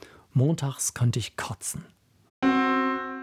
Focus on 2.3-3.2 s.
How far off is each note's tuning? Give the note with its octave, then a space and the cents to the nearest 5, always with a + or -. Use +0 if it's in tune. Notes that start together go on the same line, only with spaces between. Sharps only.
C4 +10 F#4 +0